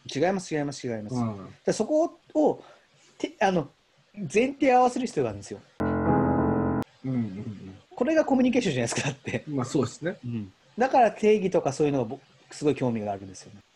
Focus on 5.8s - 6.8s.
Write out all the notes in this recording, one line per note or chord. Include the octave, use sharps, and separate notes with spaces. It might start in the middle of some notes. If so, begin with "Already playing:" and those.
Already playing: F1
E2 C3 E3 G#3
F1